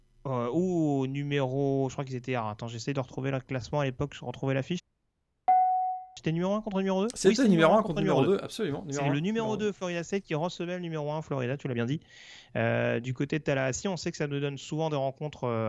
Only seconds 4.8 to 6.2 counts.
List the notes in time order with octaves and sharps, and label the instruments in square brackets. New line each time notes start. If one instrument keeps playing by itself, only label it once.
[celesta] F#5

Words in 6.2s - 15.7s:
C'était numéro 1 contre numéro 2 C'était numéro 1 contre numéro 2, absolument. C'est le numéro 2 Florida State qui recevait le numéro 1 Florida, tu l'as bien dit. Euh, du côté de Tallahassee, on sait que ça nous donne souvent des rencontres euh,